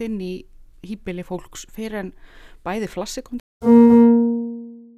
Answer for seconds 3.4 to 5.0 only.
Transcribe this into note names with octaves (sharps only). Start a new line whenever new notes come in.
A#3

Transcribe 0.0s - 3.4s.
inn í hýbili fólks fyrir en bæði flassi kom